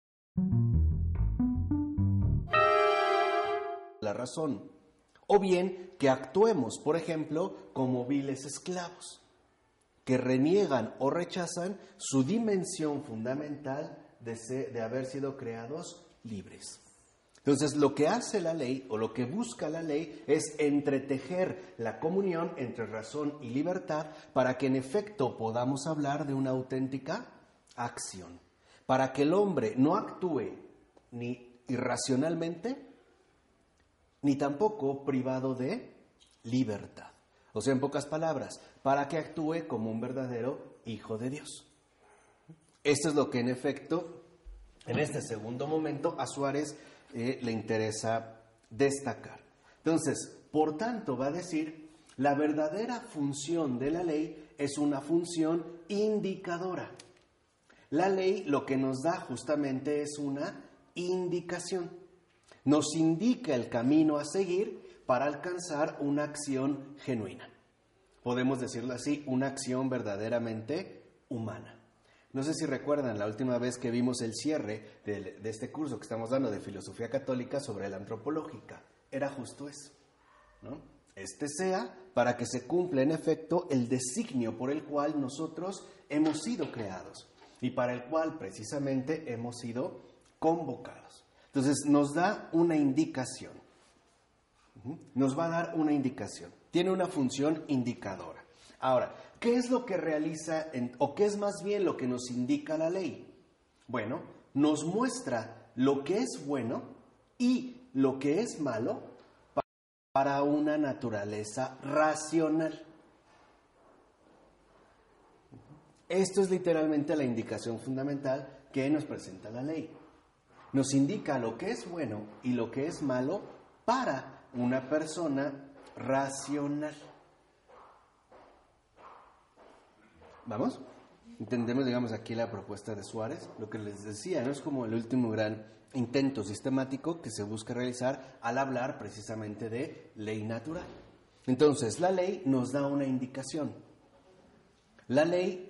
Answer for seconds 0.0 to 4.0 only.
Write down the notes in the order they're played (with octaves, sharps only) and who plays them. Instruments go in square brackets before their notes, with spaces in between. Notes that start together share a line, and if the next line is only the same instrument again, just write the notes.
[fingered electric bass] F#3
A#2
D#2
E1
G#1
B3
F1
D4
G2
D1
[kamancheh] F4 [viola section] G4 G#4 [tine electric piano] D#5 E6 [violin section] G5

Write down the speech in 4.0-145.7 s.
la razón. O bien que actuemos, por ejemplo, como viles esclavos, que reniegan o rechazan su dimensión fundamental de, ser- de haber sido creados libres. Entonces, lo que hace la ley o lo que busca la ley es entretejer la comunión entre razón y libertad para que en efecto podamos hablar de una auténtica acción, para que el hombre no actúe ni irracionalmente, ni tampoco privado de libertad. O sea, en pocas palabras, para que actúe como un verdadero hijo de Dios. Esto es lo que en efecto, en este segundo momento, a Suárez eh, le interesa destacar. Entonces, por tanto, va a decir, la verdadera función de la ley es una función indicadora. La ley lo que nos da justamente es una indicación. Nos indica el camino a seguir para alcanzar una acción genuina. Podemos decirlo así, una acción verdaderamente humana. No sé si recuerdan la última vez que vimos el cierre de, este curso que estamos dando de filosofía católica sobre la antropológica. Era justo eso. Este sea para que se cumpla en efecto el designio por el cual nosotros hemos sido creados y para el cual precisamente hemos sido convocados. Entonces nos da una indicación. Nos va a dar una indicación. Tiene una función indicadora. Ahora, ¿qué es lo que realiza o qué es más bien lo que nos indica la ley? Bueno, nos muestra lo que es bueno y lo que es malo para una naturaleza racional. Esto es literalmente la indicación fundamental que nos presenta la ley. Nos indica lo que es bueno y lo que es malo para una persona racional. ¿Vamos? Entendemos, digamos, aquí la propuesta de Suárez. Lo que les decía, ¿no? Es como el último gran intento sistemático que se busca realizar al hablar precisamente de ley natural. Entonces, la ley nos da una indicación. La ley